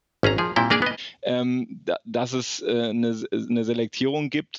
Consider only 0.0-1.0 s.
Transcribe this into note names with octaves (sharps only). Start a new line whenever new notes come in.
G#1 C#4 G#4 A#5
F3 G#4
A#2 G3 C4 E4 G5
A#3 D4 G#4 A#4 D5
B3 D#5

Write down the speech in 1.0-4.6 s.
ähm, da, dass es äh, eine, eine Selektierung gibt.